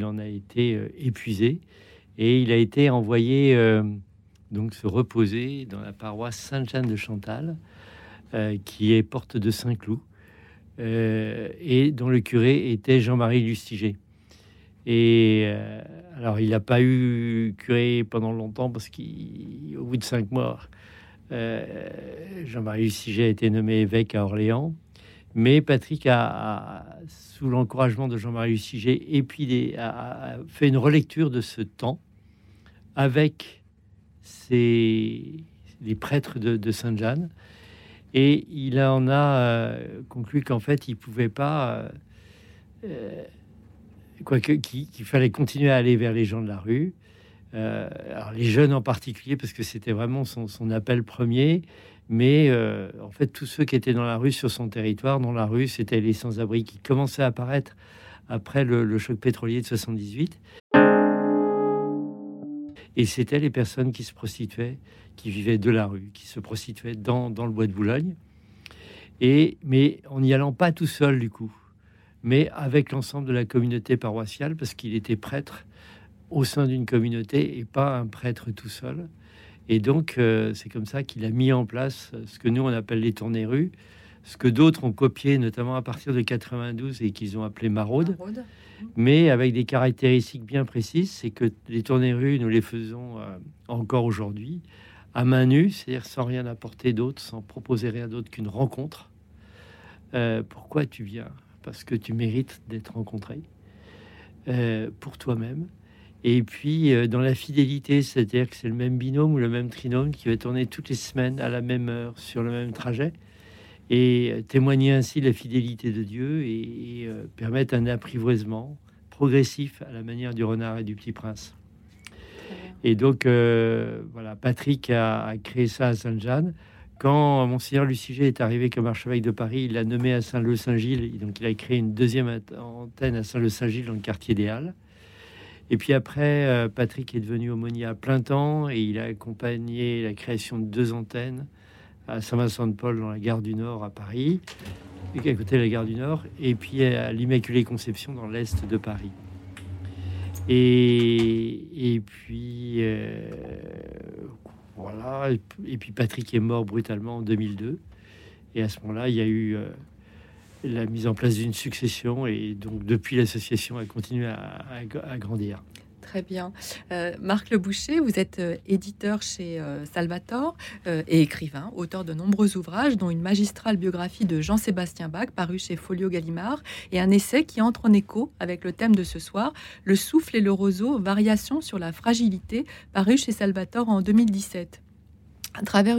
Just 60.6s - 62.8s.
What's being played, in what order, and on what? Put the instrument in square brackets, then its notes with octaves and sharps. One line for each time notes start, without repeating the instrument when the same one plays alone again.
[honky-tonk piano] D3 [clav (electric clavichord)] G#3 C4 D4 [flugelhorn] G#4